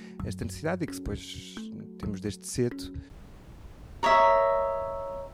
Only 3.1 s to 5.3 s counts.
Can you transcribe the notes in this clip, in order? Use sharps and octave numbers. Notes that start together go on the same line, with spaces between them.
A#4 C#5 D#5 E5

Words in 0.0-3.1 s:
esta necessidade e que depois temos desde cedo